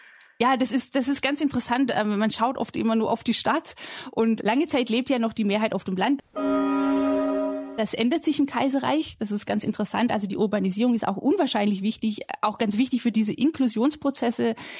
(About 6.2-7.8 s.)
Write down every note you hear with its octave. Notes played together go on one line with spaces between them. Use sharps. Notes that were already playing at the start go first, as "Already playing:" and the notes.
G3 C#4 D#5